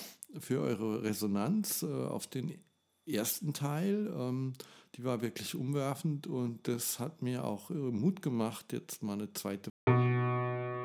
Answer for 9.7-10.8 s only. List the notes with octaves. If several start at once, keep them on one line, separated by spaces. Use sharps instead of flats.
B2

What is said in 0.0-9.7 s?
für eure Resonanz äh, auf den ersten Teil. Ähm, die war wirklich umwerfend und das hat mir auch Mut gemacht, jetzt mal eine zweite